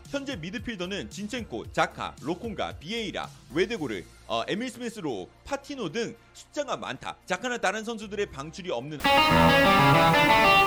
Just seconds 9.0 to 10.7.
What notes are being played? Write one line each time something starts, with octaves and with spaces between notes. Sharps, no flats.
C#4
D#4
E2
C#4
G3
C#3
E3
D4
A3
G4